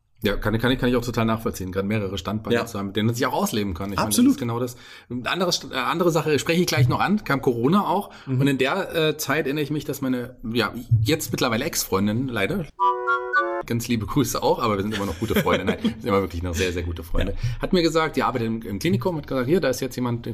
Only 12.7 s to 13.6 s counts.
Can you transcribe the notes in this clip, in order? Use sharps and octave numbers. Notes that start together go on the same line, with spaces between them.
F#4 B4 B5 D6
C#6 F6
F4 A4 C#5 D6 F#6